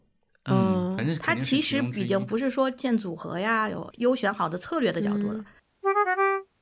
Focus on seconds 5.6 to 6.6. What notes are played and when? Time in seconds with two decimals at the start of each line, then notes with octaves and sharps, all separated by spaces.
5.83 G4
5.94 G#4
6.05 F#4
6.16 G4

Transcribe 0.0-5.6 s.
嗯，反正它其实已经不是说建组合呀，有优选好的策略的角度了，